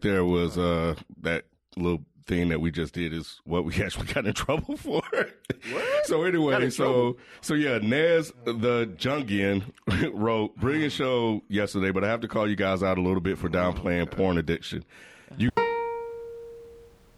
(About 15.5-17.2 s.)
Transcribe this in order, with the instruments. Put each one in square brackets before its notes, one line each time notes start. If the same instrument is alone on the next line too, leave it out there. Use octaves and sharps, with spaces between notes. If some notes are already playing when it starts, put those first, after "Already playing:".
[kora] A#4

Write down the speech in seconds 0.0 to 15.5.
there was uh that little thing that we just did is what we actually got in trouble for. so anyway, so trouble? so yeah, Nez the Jungian wrote brilliant show yesterday, but I have to call you guys out a little bit for downplaying porn addiction. You